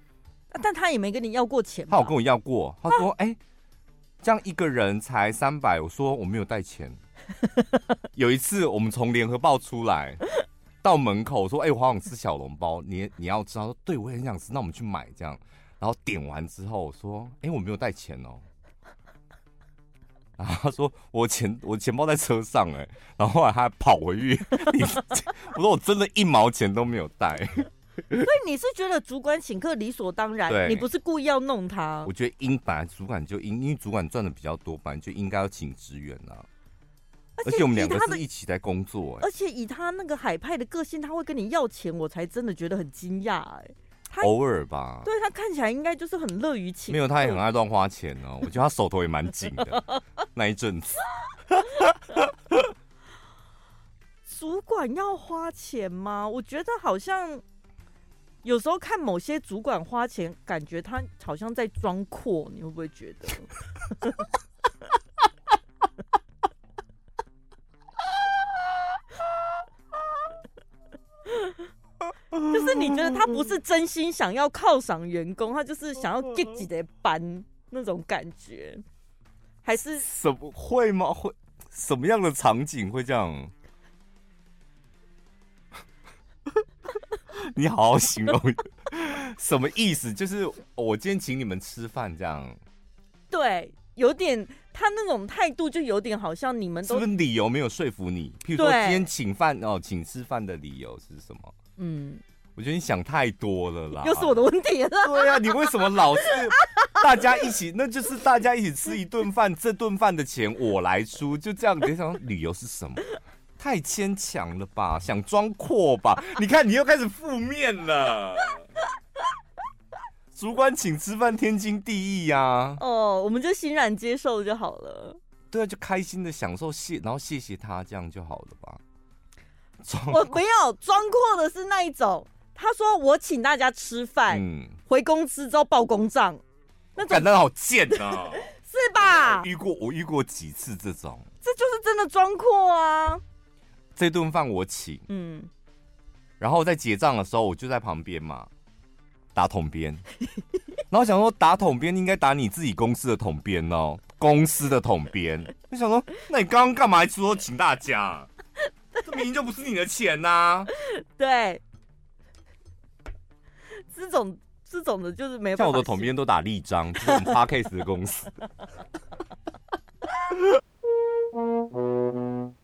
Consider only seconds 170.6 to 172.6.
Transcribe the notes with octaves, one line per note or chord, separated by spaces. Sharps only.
A#4
A#3
B2
B2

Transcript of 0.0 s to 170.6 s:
但他也没跟你要过钱。他有跟我要过，他说：“哎、啊，这样一个人才三百。”我说：“我没有带钱。”有一次我们从联合报出来。到门口说：“哎、欸，我好想吃小笼包，你你要吃？”他说：“对，我也很想吃，那我们去买这样。”然后点完之后说：“哎、欸，我没有带钱哦。”然后他说：“我钱我钱包在车上哎。”然后后来他还跑回去，我说：“我真的一毛钱都没有带。”所以你是觉得主管请客理所当然？你不是故意要弄他？我觉得应本来主管就应，因为主管赚的比较多，本来就应该要请职员啊。而且我们两个是一起在工作，欸，而且以他那个海派的个性，他会跟你要钱，我才真的觉得很惊讶哎。偶尔吧，对他看起来应该就是很乐于请，没有，他也很爱乱花钱哦。我觉得他手头也蛮紧的那一阵子。主管要花钱吗？我觉得好像有时候看某些主管花钱，感觉他好像在装阔，你会不会觉得？就是你觉得他不是真心想要犒赏员工，他就是想要自己的班那种感觉，还是什么会吗？会什么样的场景会这样？你好好形容，什么意思？就是我今天请你们吃饭这样？对，有点他那种态度就有点好像你们都是不是理由没有说服你？譬如说今天请饭哦，请吃饭的理由是什么？嗯，我觉得你想太多了啦，又是我的问题了。对呀、啊，你为什么老是大家一起？那就是大家一起吃一顿饭， 这顿饭的钱我来出，就这样。你想理由是什么？太牵强了吧？想装阔吧？你看你又开始负面了。主管请吃饭，天经地义呀、啊。哦，我们就欣然接受就好了。对啊，就开心的享受谢，然后谢谢他，这样就好了吧。我没有装阔的是那一种，他说我请大家吃饭，嗯、回公司之后报公账，那种感觉好贱啊，是吧？我遇过，我遇过几次这种，这就是真的装阔啊。这顿饭我请，嗯，然后在结账的时候，我就在旁边嘛，打统编，然后想说打统编应该打你自己公司的统编哦。公司的统编。我想说，那你刚刚干嘛说请大家？这明明就不是你的钱呐、啊！对，这种这种的就是没办法。像我的统编都打立章，就是我们 Podcast 的公司。